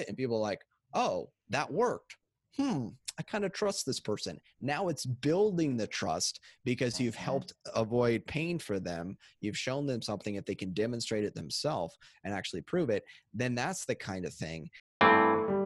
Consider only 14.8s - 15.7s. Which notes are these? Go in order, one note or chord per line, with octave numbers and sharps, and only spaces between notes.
G2 E3 A3 C4
G3